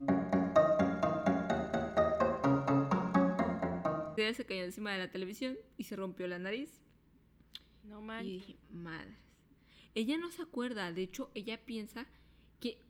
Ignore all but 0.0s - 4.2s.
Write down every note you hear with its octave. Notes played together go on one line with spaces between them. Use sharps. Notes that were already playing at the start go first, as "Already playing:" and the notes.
Already playing: C#3
F#2
F#2
D#3 D#5
F#2 F5
D#3 F5
F#2 F5
D#2 F#5
D#2 F#5
D#2 D#5
D#2 C5
C#3 A#4
C#3 A4
F#3 A#4
F#3 C#4
F2 A#3
F2
D#3